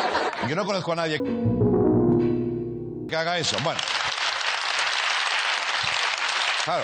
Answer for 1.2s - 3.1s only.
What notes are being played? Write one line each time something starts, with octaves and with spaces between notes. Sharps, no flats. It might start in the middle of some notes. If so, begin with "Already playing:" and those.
Already playing: C#4 B4
A#3
B1
B1 G#4
A#3 F#4
D#4
B2 F4
D#3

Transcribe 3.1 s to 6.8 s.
que haga eso. Bueno. Claro.